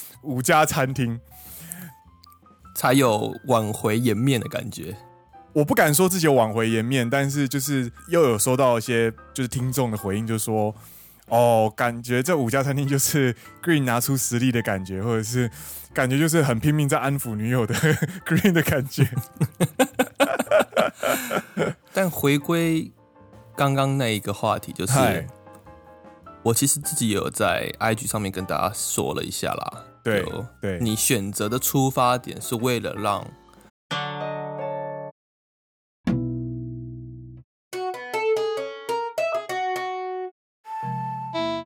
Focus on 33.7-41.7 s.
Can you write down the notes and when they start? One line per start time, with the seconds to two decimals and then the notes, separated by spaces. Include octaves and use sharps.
33.91 D3 F#3 D4
34.20 D#5
34.58 C#5 A5
36.07 B1 E4
37.73 F#4
37.94 B3
38.14 A4
38.37 G#4
38.57 C#4
38.89 A#4
39.18 E5
39.34 G#4
39.49 F#4
39.76 F#4
40.66 A5
40.83 C3 F3 G#3
41.34 E2 A#3 E4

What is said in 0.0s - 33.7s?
五家餐厅，才有挽回颜面的感觉。我不敢说自己有挽回颜面，但是就是又有收到一些就是听众的回应，就是说。哦，感觉这五家餐厅就是 Green 拿出实力的感觉，或者是 感觉就是很拼命在安抚女友的 Green 的感觉。但回归刚刚那一个话题，就是 我其实自己也有在 IG 上面跟大家说了一下啦。对，对你选择的出发点是为了让